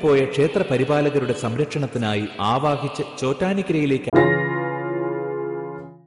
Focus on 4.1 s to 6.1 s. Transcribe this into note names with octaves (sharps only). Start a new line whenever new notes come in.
C#3 E3 F4 A#6